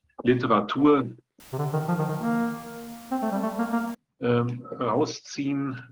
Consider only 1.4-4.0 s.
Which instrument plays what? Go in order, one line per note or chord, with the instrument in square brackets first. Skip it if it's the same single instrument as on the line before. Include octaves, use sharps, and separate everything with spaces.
[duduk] C3
D3
D#3
F3
D#3
D#3
A#3
C4
A3
G3
A3
A#3
A#3